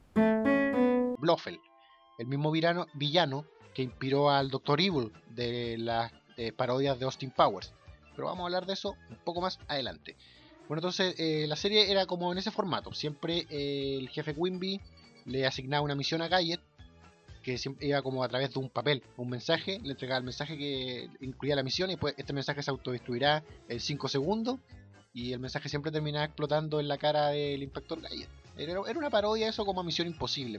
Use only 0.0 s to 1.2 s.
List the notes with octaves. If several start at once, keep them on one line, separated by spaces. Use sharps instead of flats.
A3
C#4
B3